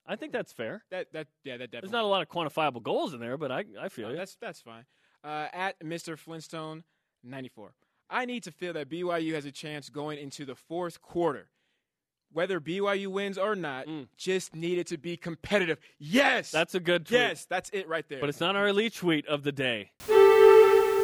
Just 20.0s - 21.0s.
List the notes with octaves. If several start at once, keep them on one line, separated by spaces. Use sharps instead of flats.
G4 A4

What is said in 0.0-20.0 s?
I think that's fair. That that yeah, that definitely. There's not a lot of quantifiable goals in there, but I, I feel No, you. That's that's fine. Uh, at Mr. Flintstone, ninety four. I need to feel that BYU has a chance going into the fourth quarter. Whether BYU wins or not, just needed to be competitive. Yes, Mm. That's a good tweet. yes, that's it right there. But it's not our elite tweet of the day.